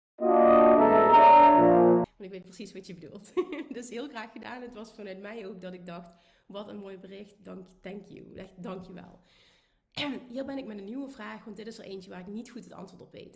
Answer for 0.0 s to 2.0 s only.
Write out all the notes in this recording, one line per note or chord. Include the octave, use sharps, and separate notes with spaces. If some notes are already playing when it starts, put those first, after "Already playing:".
A#3 D4 F4 F#4 D#5
A1 G#3 B3 A4 E5 A#5
D4 C#5 E5 A#5
A#2 F3